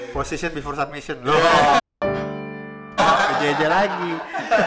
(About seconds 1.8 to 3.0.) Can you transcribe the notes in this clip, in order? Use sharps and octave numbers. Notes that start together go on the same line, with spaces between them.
D2 D3 G3 D5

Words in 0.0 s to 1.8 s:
position before submission loh